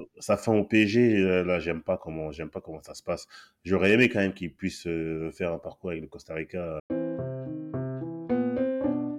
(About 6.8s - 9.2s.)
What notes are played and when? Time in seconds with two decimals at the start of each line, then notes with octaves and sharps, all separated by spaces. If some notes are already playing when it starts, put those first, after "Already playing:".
6.90 E3 C4
7.19 C3
7.46 D#3
7.74 C3
8.01 E3
8.29 A#2 B3
8.56 C4
8.81 C#4
8.84 B2 D4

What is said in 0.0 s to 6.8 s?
sa fin au PSG, euh, là, j'aime pas comment, j'aime pas comment ça se passe. J'aurais aimé quand même qu'il puisse euh, faire un parcours avec le Costa Rica à